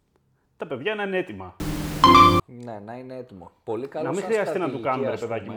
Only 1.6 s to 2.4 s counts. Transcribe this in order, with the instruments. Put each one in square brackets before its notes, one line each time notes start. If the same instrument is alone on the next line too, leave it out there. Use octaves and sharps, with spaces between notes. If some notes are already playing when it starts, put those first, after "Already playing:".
Already playing: [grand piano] D#3 G3 D4
[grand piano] G2 F3 C4 [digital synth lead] C6
[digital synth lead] D6